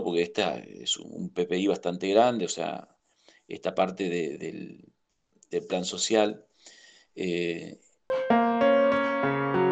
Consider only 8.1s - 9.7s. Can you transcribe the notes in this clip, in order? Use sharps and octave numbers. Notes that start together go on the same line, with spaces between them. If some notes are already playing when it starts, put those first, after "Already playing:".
Already playing: C5
A#3
C#4
C#4
C#3
F#3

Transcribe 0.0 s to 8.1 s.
porque esta es un PPI bastante grande, o sea, esta parte del, plan social, eh,